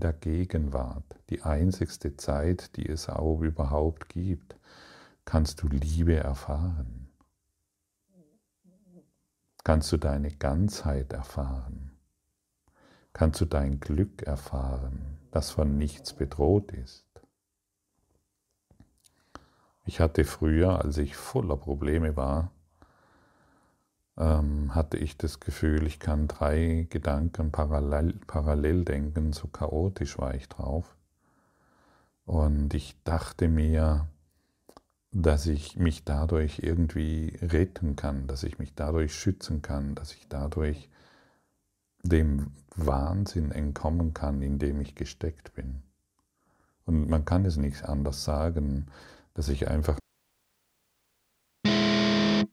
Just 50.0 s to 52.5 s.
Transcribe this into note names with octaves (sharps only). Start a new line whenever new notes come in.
G#3 E4